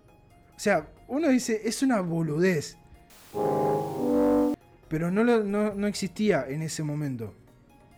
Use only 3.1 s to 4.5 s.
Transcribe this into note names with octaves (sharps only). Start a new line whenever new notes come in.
D#2 G#2 C#3 E3 G4 G#4
B3 D4